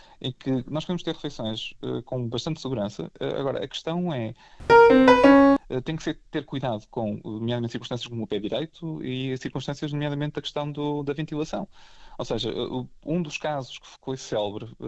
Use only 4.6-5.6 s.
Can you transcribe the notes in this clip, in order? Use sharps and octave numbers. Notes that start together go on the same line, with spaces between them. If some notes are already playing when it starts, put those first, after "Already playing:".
A#4
C4
B4
C#4